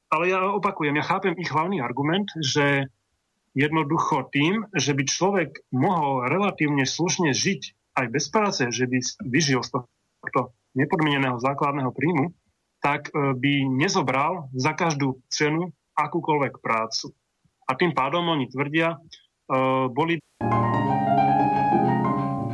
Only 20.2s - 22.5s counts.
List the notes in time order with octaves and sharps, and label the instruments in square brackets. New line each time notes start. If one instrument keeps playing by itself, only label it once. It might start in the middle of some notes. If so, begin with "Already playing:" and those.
[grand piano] A#2 G3 G#5
C6
A#5
C#3 G#3 A#5
G5
G#3 F5
C#3
G5
G#5
C#3 G3 G#5
G#5
C3 F3 G#3 G5
A#5
C#3 G3 C6
A#2